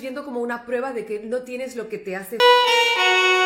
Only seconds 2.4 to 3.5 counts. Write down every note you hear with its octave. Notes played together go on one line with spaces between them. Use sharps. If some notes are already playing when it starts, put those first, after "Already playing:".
Already playing: B4
A#4
F#4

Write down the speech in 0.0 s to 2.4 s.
viendo como una prueba de que no tienes lo que te hace